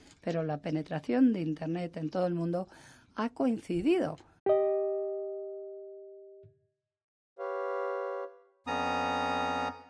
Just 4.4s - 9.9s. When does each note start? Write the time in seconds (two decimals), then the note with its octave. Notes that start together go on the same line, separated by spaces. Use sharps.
4.46 G4 D#5
7.39 G4 B4 C#5 F5
8.67 F2 B3 C#4 A#5 D#6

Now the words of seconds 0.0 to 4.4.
Pero la penetración de Internet en todo el mundo ha coincidido